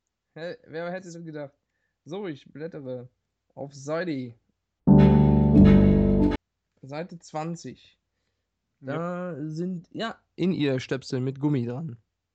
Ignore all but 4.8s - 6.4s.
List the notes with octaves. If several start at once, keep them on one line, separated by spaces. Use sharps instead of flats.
D2 D3 G3 D4
G1 G2 D3 A3
D4